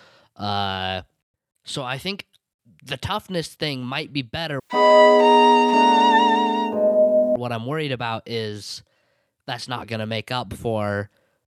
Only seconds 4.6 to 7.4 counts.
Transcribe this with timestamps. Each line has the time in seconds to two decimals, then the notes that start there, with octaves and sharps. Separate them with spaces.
4.73 B3 D#4 G#4 C#5 B5
5.22 A#5
5.72 A3 D4 F#4 A#4 A#5
6.72 B2 G#3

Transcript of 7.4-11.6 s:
What I'm worried about is that's not going to make up for